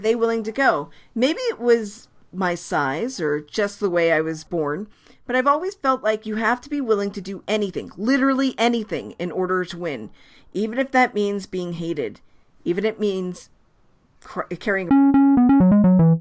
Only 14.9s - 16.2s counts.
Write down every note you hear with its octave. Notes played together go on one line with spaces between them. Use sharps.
C#4
C#4
B3
C#4
F#3
G#3
F#3
E3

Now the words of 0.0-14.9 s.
they willing to go? Maybe it was my size or just the way I was born, but I've always felt like you have to be willing to do anything, literally anything, in order to win. Even if that means being hated. Even if it means carrying